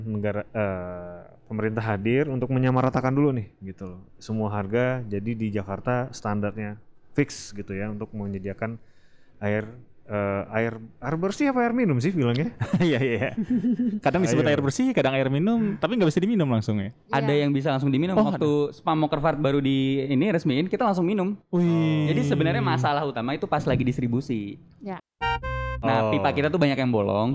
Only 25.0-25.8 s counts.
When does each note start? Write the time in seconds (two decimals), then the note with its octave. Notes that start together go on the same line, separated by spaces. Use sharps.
25.21 E1 B1 A#4 G5 A#5
25.43 B1 B2 C5